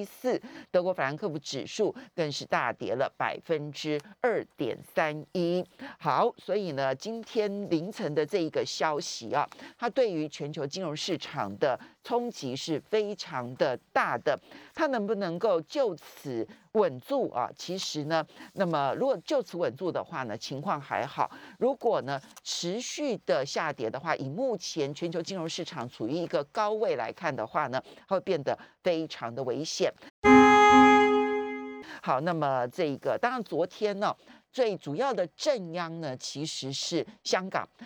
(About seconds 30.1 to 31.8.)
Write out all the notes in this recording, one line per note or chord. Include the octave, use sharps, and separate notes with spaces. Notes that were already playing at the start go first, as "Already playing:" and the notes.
C4 G#4
C4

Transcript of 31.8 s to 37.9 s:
好，那么这个当然，昨天呢，最主要的正央呢，其实是香港。